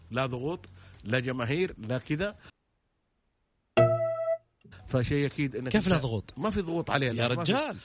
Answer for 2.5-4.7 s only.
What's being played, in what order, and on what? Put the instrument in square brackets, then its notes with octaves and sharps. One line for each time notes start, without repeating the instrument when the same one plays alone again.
[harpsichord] A#2 [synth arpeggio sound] E5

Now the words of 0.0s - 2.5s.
لا ضغوط لا جماهير لا كذا